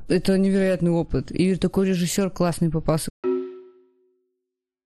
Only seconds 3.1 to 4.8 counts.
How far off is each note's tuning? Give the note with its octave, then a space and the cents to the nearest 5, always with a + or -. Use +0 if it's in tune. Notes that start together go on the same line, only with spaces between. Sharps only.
C4 +0 F#4 +0